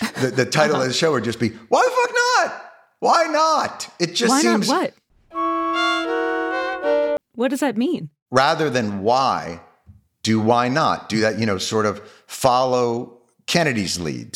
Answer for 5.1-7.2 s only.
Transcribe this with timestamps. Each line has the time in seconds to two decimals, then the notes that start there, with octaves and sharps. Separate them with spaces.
5.35 E4 C#6
5.75 F5
6.06 F#4 A#4
6.52 C5
6.84 D4 A#4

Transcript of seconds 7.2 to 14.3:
What does that mean? rather than why, do why not? Do that, you know, sort of follow Kennedy's lead.